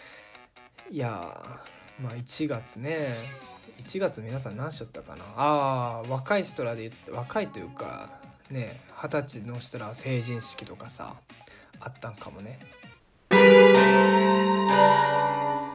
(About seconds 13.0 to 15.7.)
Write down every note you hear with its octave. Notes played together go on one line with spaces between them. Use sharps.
G3 G#4 A#4 B4
A3 E4 C5 A#5
C#3 D4 B4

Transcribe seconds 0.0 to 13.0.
いや まあ1月ね。1月皆さん何しとったかな。ああ若い人らで言って若いというかね二十歳の人ら成人式とかさあったんかもね。